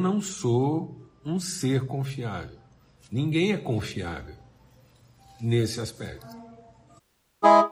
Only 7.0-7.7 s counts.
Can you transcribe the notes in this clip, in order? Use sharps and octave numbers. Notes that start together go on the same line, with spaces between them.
G#3 E4 G#4